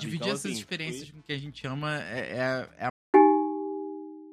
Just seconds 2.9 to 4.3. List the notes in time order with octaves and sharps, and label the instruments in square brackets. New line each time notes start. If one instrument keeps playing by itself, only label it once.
[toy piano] D#4 G4 G#5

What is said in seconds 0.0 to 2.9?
dividir Então, essas assim, experiências foi com que a gente ama é, é- é a